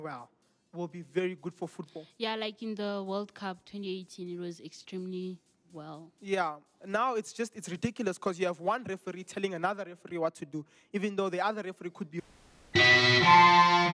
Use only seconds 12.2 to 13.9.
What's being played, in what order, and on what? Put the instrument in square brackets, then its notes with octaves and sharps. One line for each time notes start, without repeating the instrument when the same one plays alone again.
[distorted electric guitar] F#4 D#5 [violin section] B6
[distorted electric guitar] F3 [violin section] A5 C6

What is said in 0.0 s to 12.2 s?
well will be very good for football. Yeah, like in the World Cup 2018, it was extremely well. Yeah. Now it's just it's ridiculous because you have one referee telling another referee what to do, even though the other referee could be